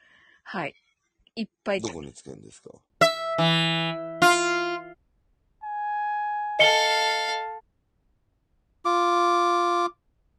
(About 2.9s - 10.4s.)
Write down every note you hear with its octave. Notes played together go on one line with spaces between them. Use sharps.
E5
E3
F4
G#5
A4 D#5 F5 C#7 G7
F4 D6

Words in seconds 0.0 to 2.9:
はい。いっぱいつどこにつけんですか？